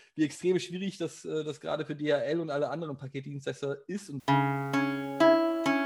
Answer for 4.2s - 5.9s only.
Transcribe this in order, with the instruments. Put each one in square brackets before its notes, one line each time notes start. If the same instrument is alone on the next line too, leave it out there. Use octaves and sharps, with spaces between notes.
[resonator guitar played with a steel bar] C#3
C#4
E4
C#4